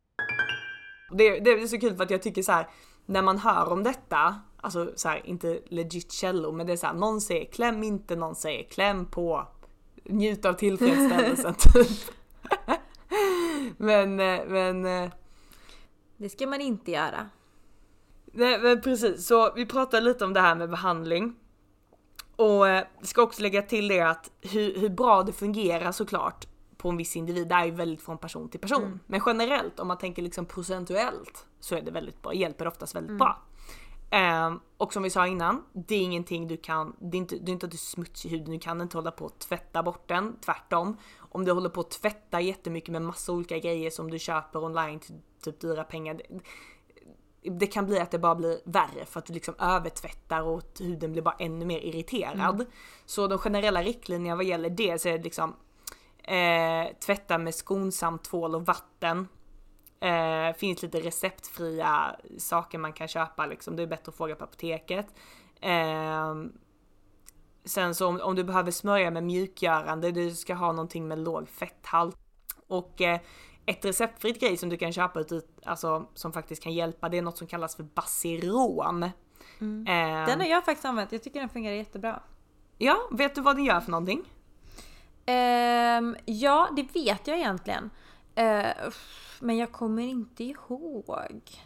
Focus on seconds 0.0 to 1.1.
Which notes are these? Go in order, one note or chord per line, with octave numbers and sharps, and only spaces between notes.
G#6
D7
G6
F7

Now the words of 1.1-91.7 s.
Det, det är så kul för att jag tycker så här när man hör om detta, alltså så här, inte legit källor, men det är så här, någon säger kläm inte, någon säger kläm på, njut av tillfredsställelsen typ. men, eh, men eh, Det ska man inte göra. Nej men precis, så vi pratar lite om det här med behandling. Och eh, ska också lägga till det att hur, hur bra det fungerar såklart på en viss individ, det är ju väldigt från person till person. Mm. Men generellt om man tänker liksom procentuellt så är det väldigt bra, hjälper oftast väldigt Mm. bra. Ehm, och som vi sa innan, det är ingenting du kan, det är inte, det är inte att du är smutsig i huden, du kan inte hålla på att tvätta bort den. Tvärtom, om du håller på att tvätta jättemycket med massa olika grejer som du köper online till typ dyra pengar. Det, det kan bli att det bara blir värre för att du liksom övertvättar och huden blir bara ännu mer irriterad. Mm. Så de generella riktlinjerna vad gäller det så är det liksom eh, tvätta med skonsamt tvål och vatten. Eh, finns lite receptfria saker man kan köpa liksom. Det är bättre att fråga på apoteket. Eh, sen så om, om du behöver smörja med mjukgörande, du ska ha någonting med låg fetthalt. Och eh, ett receptfritt grej som du kan köpa ut, alltså som faktiskt kan hjälpa, det är något som kallas för Basirom. Mm. Eh, Den har jag faktiskt använt. Jag tycker den fungerar jättebra. Ja, vet du vad den gör för någonting? Ehm, ja, det vet jag egentligen. Eh, men jag kommer inte ihåg.